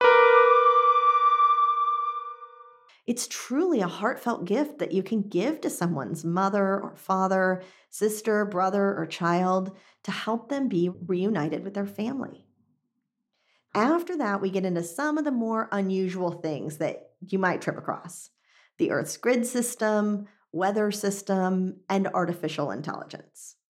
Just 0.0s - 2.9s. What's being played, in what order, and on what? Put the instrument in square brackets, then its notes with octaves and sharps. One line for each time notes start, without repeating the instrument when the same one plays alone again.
[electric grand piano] A#4 B4 [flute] D6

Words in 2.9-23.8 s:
it's truly a heartfelt gift that you can give to someone's mother or father, sister, brother, or child to help them be reunited with their family. After that, we get into some of the more unusual things that you might trip across the Earth's grid system, weather system, and artificial intelligence.